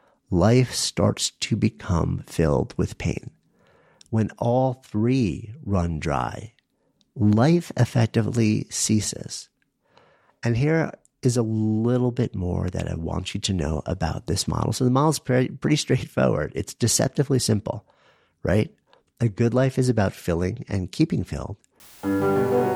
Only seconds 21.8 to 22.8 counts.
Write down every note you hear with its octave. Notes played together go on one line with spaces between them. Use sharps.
G2
D3 G3
B2
F#3 B3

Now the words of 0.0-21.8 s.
life starts to become filled with pain. When all three run dry, life effectively ceases. And here is a little bit more that I want you to know about this model. So the model is pretty, straightforward. It's deceptively simple, right? A good life is about filling and keeping filled